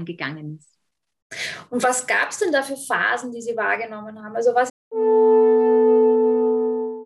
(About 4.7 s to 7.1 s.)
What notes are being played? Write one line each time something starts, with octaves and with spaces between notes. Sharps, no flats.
B3 A4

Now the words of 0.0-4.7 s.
gegangen ist. Und was gab es denn da für Phasen, die Sie wahrgenommen haben? Also was